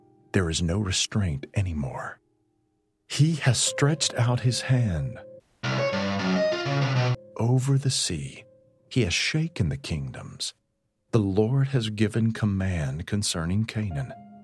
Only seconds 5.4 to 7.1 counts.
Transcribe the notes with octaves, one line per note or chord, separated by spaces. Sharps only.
C2
C#5
G2
F#2
D#5
F4
C#3
C3
B2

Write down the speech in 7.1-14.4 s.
over the sea. He has shaken the kingdoms. The Lord has given command concerning Canaan